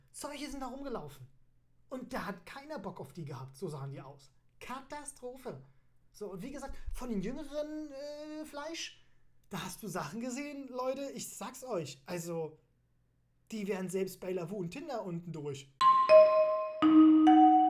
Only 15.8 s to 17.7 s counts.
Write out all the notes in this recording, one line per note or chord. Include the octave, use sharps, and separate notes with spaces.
C6
D#5
D#4
F#5